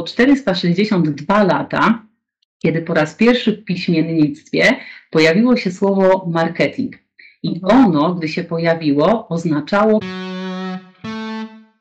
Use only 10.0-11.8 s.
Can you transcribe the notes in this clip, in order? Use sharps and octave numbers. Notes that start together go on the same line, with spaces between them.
F#3
A3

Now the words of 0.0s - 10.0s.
462 lata, kiedy po raz pierwszy w piśmiennictwie pojawiło się słowo marketing. I ono, gdy się pojawiło, oznaczało